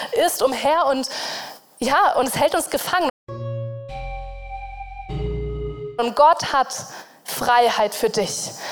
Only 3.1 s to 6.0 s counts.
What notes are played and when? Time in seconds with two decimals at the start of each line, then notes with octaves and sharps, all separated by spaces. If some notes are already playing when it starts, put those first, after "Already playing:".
3.28 A#2 C#5
3.89 F1 G5
5.09 A#1 B2 D3 D#3 G#4